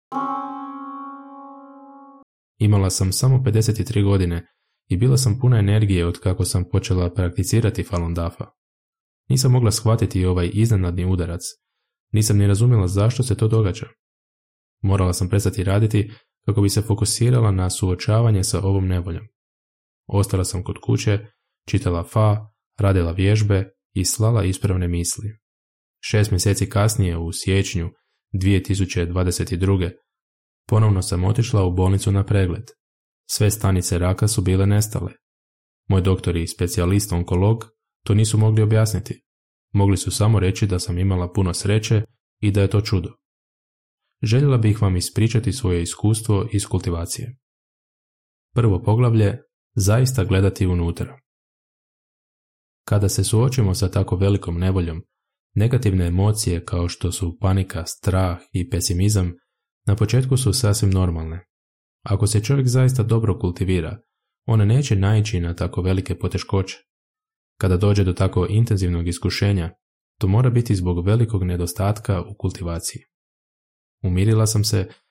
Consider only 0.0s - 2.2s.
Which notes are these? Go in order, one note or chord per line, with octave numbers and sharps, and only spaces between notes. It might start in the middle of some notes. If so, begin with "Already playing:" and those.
C4 C#4